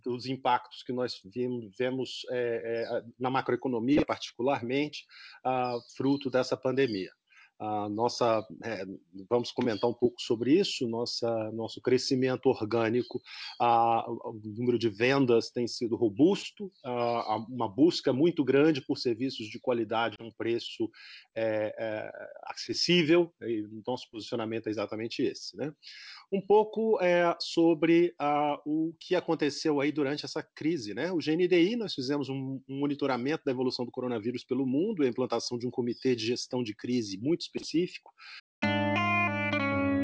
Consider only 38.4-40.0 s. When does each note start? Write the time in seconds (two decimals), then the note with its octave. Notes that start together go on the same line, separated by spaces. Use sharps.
38.63 G#2 D4
38.96 F4
39.27 D4
39.53 D4
39.60 C#4
39.72 F#2